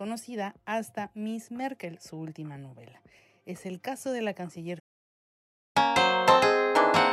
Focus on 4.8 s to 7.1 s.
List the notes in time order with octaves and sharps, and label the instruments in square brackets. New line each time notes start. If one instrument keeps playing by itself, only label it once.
[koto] A#3 [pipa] C#4
[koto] F#3 C5
[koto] C4 A4 [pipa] C5 D#5 A5
[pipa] G#3 [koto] G#4
[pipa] D#3 E3 D4
[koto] A#3 C4 F#5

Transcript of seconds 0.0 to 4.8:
conocida, hasta Miss Merkel, su última novela. Es el caso de la canciller